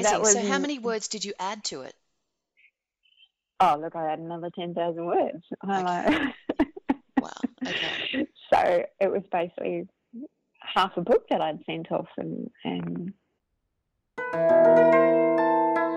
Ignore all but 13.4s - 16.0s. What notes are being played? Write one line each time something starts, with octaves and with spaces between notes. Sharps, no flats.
B4
E3
B2
A#4
A#4
C5
A5
E4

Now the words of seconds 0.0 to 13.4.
That was, so, how many words did you add to it? Oh, look, I had another ten thousand words. Okay. Like, wow. Okay. So it was basically half a book that I'd sent off, and and